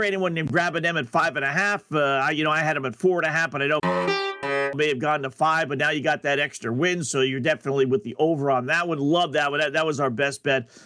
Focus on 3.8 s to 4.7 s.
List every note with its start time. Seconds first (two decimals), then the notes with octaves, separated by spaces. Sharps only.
3.83 F2
4.07 G4
4.43 C#3